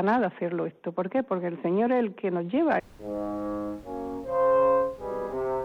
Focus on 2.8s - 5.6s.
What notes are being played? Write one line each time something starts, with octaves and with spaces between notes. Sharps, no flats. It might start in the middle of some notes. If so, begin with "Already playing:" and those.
G#2
F#2 A#3 C#4
C#3 C5
G#1 B2 G3 G#4 B4
C3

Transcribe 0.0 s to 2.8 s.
nada hacerlo esto. ¿Por qué? Porque el Señor es el que nos lleva,